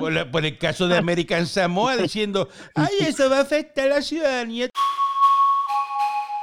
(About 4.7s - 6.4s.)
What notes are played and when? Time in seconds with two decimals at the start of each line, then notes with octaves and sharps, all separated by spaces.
4.76 C#6
5.22 C#6
5.68 G#5
5.99 G#5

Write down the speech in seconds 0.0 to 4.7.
por, el caso de American Samoa, diciendo, ay, eso va a afectar a la ciudadanía